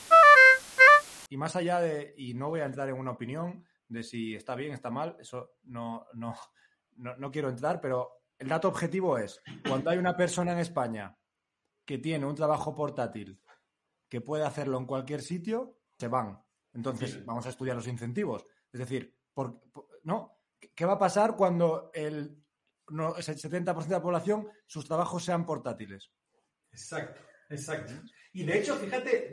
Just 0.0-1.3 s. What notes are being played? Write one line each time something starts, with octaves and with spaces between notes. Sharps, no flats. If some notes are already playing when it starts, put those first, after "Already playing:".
E5
D5
C5
C5
D5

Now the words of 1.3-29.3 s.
Y más allá de, y no voy a entrar en una opinión, de si está bien, está mal, eso no, no, no, quiero entrar, pero el dato objetivo es, cuando hay una persona en España que tiene un trabajo portátil que puede hacerlo en cualquier sitio, se van. Entonces, vamos a estudiar los incentivos. Es decir, por, ¿no? ¿qué va a pasar cuando el, no, el 70% de la población sus trabajos sean portátiles? Exacto, exacto. Y de hecho, fíjate,